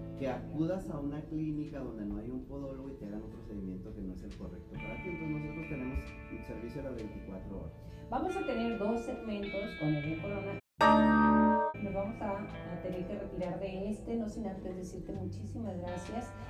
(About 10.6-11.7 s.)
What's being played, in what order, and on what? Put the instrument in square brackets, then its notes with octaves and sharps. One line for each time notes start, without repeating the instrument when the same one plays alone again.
[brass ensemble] D2 [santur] D#4 [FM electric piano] A4 D5 [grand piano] A#5